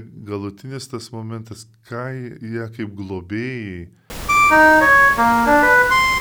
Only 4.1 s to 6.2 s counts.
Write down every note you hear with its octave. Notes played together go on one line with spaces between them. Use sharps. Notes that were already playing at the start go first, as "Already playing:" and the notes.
D6
D#4
C#5
A#3
D4
B4
C6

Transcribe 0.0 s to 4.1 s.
galutinis tas momentas, ką jie kaip globėjai